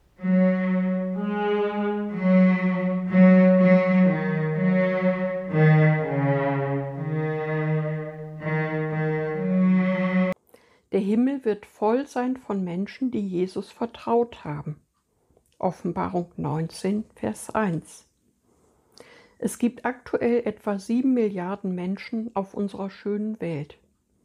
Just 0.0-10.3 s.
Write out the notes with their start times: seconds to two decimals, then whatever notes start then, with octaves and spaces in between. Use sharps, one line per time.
0.20 F#3
1.17 G#3
2.14 F#3
3.10 F#3
3.59 F#3
4.07 D#3
4.55 F#3
5.52 D#3
5.99 C#3
6.96 D#3
8.41 D#3
8.89 D#3
9.38 F#3